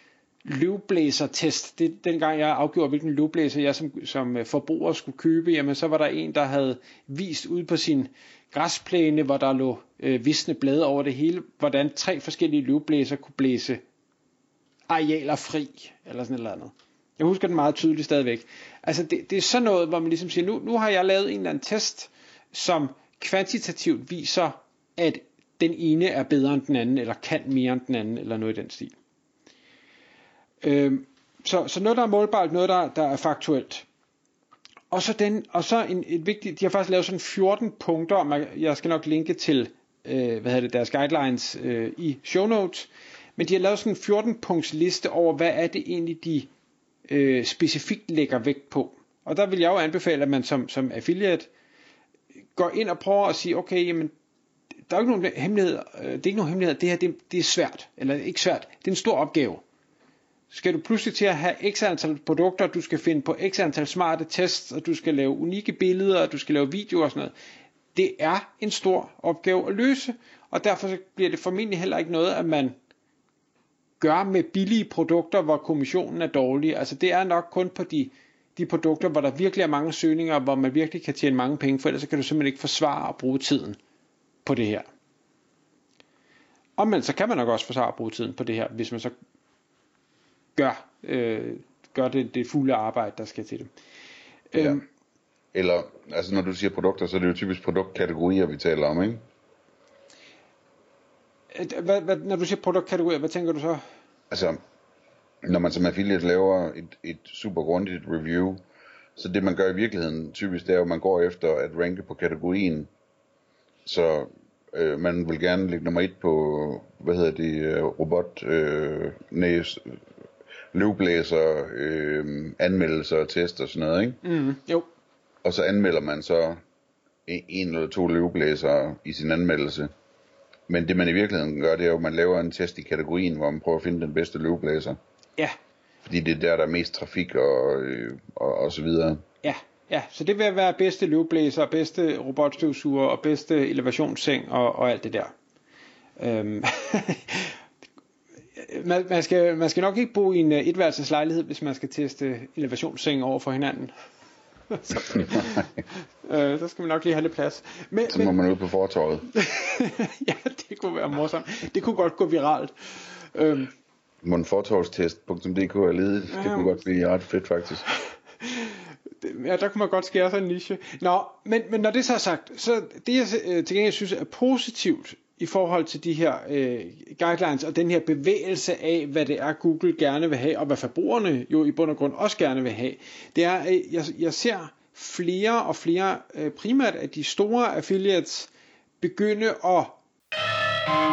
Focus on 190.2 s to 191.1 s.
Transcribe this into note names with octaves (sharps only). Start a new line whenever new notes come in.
D#5 E5
A6
E6
D#3 C6